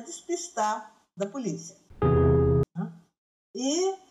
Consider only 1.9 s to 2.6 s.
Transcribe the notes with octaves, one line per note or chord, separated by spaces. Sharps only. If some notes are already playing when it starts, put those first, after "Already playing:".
E2 C3 E3 G#4